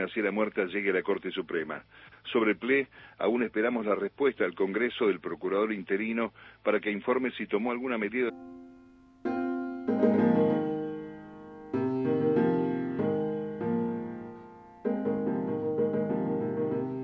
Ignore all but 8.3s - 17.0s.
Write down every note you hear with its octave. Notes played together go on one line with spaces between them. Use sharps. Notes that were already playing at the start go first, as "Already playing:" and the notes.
Already playing: C4 F4
C4 F4
G#3 C4
D#4
G#3 C4
G#3
F3 A#3
D#3
D#3
C3
D#3
D#3
C3 F3
D#3 G#3
F3 A#3
G#3 C4
D#3 G#3
C3 F3
D#3
D#3
D#3 G#3
D#3 G#3
C3 F3
D#3
C3
D#3
C3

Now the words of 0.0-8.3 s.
naciera muerta llegue a la Corte Suprema. Sobre PLE, aún esperamos la respuesta al Congreso del Procurador interino para que informe si tomó alguna medida